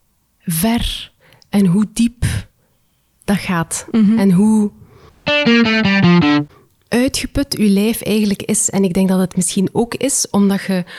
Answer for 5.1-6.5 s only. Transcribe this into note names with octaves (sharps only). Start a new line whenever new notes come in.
D4
A#3
A3
G3
F3
D3